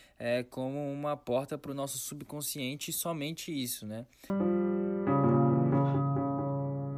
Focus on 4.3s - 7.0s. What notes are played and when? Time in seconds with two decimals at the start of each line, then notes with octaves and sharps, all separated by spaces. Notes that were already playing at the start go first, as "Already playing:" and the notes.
Already playing: G3
4.40 F3
5.07 C#3
5.23 A#2
5.29 C#3
5.51 E3
5.72 C#3
5.94 C#3
6.16 C#3
6.38 C#3